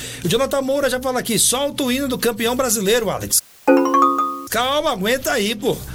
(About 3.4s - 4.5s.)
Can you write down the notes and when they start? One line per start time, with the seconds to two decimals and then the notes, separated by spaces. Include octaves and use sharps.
3.68 C#4 F4 A4 C5 A5
3.77 B5
3.85 C6
3.94 C#6
4.02 D#6
4.19 D#6